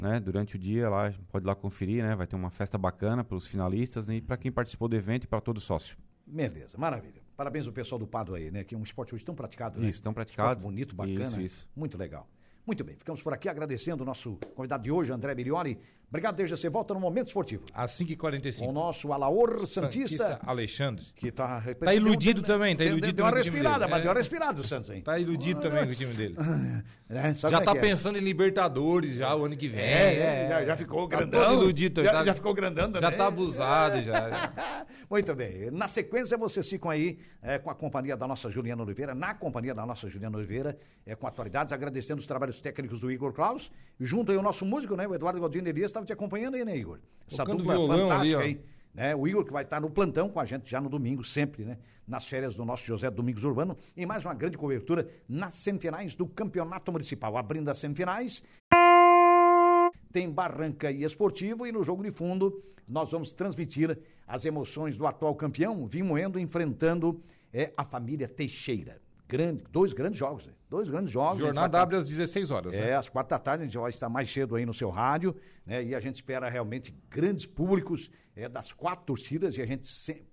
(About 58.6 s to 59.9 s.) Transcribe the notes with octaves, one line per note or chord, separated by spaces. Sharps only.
F4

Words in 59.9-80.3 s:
tem Barranca e Esportivo, e no jogo de fundo nós vamos transmitir as emoções do atual campeão, Vimoendo, enfrentando é, a família Teixeira. Grande, dois grandes jogos, né? dois grandes jogos. Jornada abre às 16 horas. É, né? às quatro da tarde a gente vai estar mais cedo aí no seu rádio, né? E a gente espera realmente grandes públicos é, das quatro torcidas e a gente se-